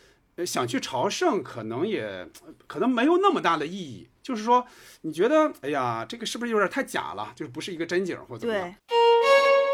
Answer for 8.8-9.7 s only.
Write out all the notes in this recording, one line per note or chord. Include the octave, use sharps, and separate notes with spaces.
A#4
C#5